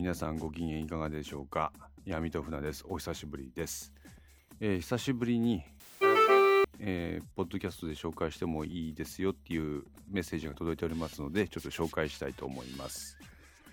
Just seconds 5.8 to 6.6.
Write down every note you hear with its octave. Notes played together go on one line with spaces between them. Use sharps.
A2 G4
A4
A3 C4 G4